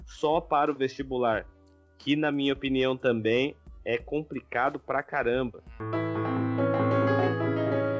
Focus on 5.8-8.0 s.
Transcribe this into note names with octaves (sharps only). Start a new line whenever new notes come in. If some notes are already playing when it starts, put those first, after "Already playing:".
Already playing: A2
E3 E4
A2
C4
A2
E3 C#4
C4
A2
C#4
A2 G#4
F#4
E3 G#4
C#3 E4
D#4
C#3
C#4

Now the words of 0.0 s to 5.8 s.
só para o vestibular? Que, na minha opinião, também é complicado pra caramba.